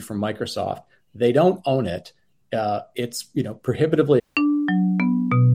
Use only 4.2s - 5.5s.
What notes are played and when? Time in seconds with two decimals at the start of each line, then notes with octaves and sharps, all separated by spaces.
4.37 D4
4.68 F#3
5.00 B3
5.32 B2